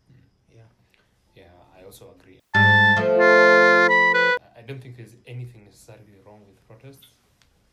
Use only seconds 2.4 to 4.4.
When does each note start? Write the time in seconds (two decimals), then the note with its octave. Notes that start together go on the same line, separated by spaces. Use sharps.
2.55 G#2 G3 A5
2.96 F3 A3
3.19 F4
3.89 B5
4.14 B4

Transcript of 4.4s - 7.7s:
I I don't think there's anything necessarily wrong with protests.